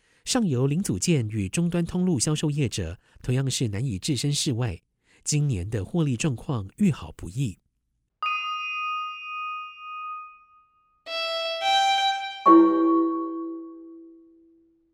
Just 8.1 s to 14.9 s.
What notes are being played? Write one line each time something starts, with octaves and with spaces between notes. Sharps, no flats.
D#6 D#7
E5
G5
E4 G4 B4 C#5 G#5 C#6